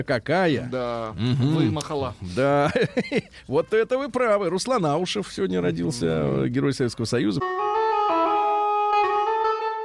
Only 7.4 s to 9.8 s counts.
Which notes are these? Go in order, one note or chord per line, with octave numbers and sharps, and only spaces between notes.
F#4
G#4
A4
G#4
E4
G#4
G#4
F#4
G#4
A4
A4
A4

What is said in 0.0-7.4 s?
какая? Да, вымахала. Да, вот это вы правы. Руслан Аушев сегодня родился, герой Советского Союза,